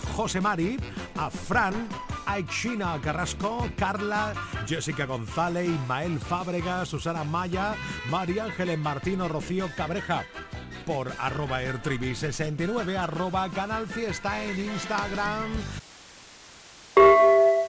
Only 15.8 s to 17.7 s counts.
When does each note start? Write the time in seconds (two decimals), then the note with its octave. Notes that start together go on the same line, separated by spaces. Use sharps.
16.97 G4 E5